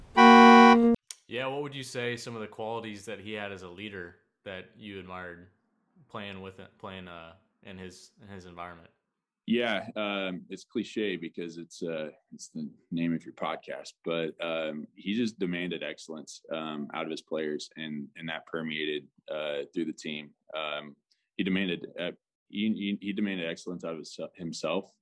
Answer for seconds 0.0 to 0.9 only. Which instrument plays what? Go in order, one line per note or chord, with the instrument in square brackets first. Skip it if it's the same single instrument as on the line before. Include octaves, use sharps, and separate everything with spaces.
[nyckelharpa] A#3 [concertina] F#4 G5 B5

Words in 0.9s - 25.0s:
yeah, what would you say some of the qualities that he had as a leader that you admired playing with it, playing uh, in his in his environment? Yeah, um, it's cliche because it's uh, it's the name of your podcast, but um, he just demanded excellence um, out of his players, and and that permeated uh, through the team. Um, he demanded uh, he, he, demanded excellence out of his, himself.